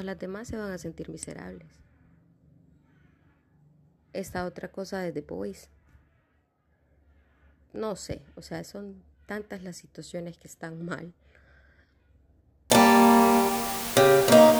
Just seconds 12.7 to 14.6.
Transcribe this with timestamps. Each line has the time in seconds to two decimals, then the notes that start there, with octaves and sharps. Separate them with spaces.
12.71 G3 A#3 A5
13.97 C#3 G4
14.28 C#3 A#3 D#4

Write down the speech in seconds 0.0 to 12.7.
las demás se van a sentir miserables. Esta otra cosa de The Boys no sé, o sea, son tantas las situaciones que están mal.